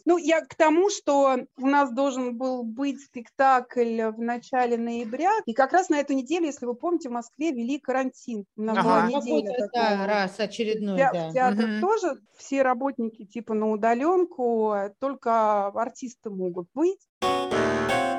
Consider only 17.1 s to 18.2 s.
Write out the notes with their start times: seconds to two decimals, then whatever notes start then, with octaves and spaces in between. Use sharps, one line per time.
17.22 B3 C#4 F#4
17.51 D#2 A#2 A3 D#5
17.89 C4 F4 C#5 F#5 G5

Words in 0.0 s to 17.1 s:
Ну, я к тому, что у нас должен был быть спектакль в начале ноября. И как раз на эту неделю, если вы помните, в Москве вели карантин. На ага. неделя. Да, раз очередной, в, да. В театрах угу. тоже все работники типа на удаленку, только артисты могут быть.